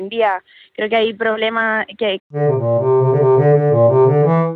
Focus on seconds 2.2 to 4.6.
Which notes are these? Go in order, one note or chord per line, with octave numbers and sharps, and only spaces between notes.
D3
C3
A#2
C3
C3
D3
C3
D3
D3
A#2
C3
D3
E3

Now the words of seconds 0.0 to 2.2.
en día. Creo que hay problemas, que,